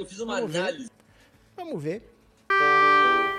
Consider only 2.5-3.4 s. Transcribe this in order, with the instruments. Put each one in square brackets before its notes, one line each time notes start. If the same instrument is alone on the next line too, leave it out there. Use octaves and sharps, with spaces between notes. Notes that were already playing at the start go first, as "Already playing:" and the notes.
Already playing: [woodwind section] G4
D3
D3
E2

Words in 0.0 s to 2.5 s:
Eu fiz uma Vamos análise. Ver. Vamos ver.